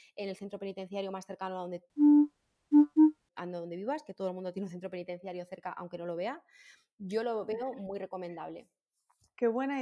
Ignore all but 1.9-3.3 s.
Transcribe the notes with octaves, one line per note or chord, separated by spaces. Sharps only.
D4
D4
D#4